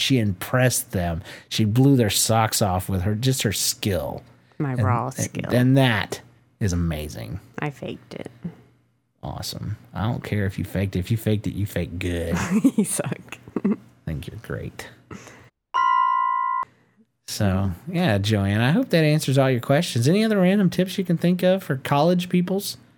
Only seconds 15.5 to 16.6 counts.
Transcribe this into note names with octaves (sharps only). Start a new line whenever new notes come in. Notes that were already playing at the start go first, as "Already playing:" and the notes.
B5 C6 F6 B6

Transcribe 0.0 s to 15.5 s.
She impressed them. She blew their socks off with her just her skill, My raw skill. and that is amazing. I faked it. Awesome. I don't care if you faked it. If you faked it, you faked good. You suck. Think you're great.